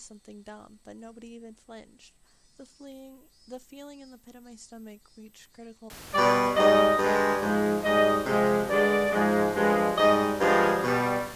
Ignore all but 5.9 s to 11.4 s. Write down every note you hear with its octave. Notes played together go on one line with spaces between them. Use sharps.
B2 G3 D5
G#2 G3 D#5
G2 D3 G#3
G#2 F3 G#3
G#2 G3 D#5
C3 F3 G#3
G2 D3 G#3 D5
G#2 F3 G#3
G2 F3 G#3
G#2 G3 D#5
G2 D3 F3 G#3 F5
B2 G3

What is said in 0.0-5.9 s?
something dumb, but nobody even flinched. The feeling, the feeling in the pit of my stomach reached critical